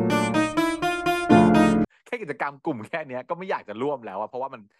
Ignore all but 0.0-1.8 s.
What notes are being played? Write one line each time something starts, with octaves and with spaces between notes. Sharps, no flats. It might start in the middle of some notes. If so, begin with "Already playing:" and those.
Already playing: A#2 F#3 A3
D4
D#4
E4
F4
F4
D2 C#3 F3 A3 D4 F4
D#4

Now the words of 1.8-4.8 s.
แค่กิจกรรมกลุ่มแค่เนี้ยก็ไม่อยากจะร่วมแล้วอะเพราะว่ามัน